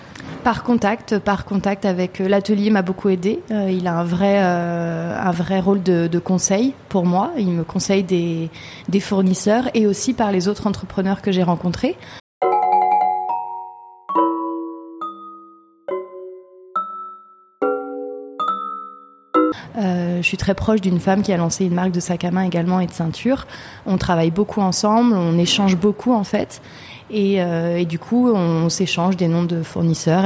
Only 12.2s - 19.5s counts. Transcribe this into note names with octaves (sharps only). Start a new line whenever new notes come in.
F#4 A#4 C#5 F#5
G#5
F#5
G#5
F#5
G#5
F#5
A#5
C#6
E4 A#4 C#5 B5
D#6
F#4 C#5
E6
C#4 G#4 B4
D#6
E6
D#4 F#4 B4 E6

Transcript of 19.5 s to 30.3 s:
Je suis très proche d'une femme qui a lancé une marque de sac à main également et de ceinture. On travaille beaucoup ensemble, on échange beaucoup en fait. Et, euh, du coup, on s'échange des noms de fournisseurs.